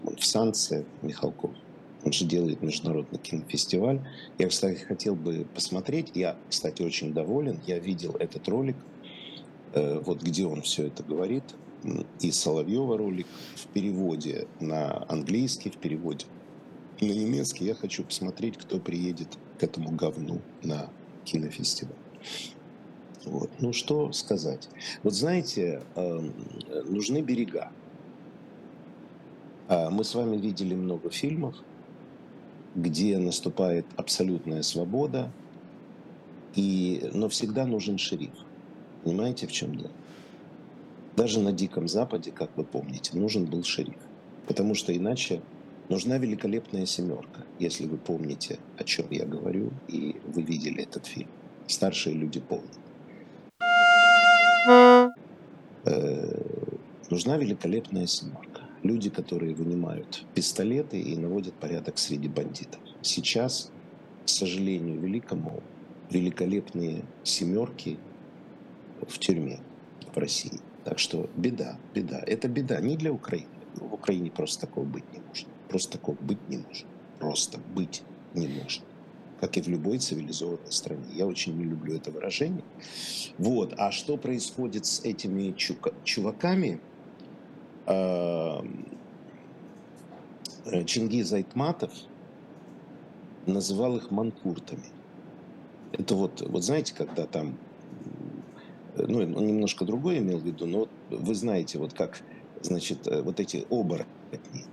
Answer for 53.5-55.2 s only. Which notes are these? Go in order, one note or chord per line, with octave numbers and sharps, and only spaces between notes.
F5
B3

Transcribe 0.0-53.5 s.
он в Санце, Михалков. Он же делает международный кинофестиваль. Я, кстати, хотел бы посмотреть. Я, кстати, очень доволен. Я видел этот ролик, э, вот где он все это говорит. И Соловьева ролик в переводе на английский, в переводе на немецкий. Я хочу посмотреть, кто приедет к этому говну на кинофестиваль. Вот. Ну, что сказать? Вот знаете, эм, нужны берега. А мы с вами видели много фильмов, где наступает абсолютная свобода, и, но всегда нужен шериф. Понимаете, в чем дело? Даже на Диком Западе, как вы помните, нужен был шериф. Потому что иначе нужна великолепная семерка, если вы помните, о чем я говорю, и вы видели этот фильм. Старшие люди помнят.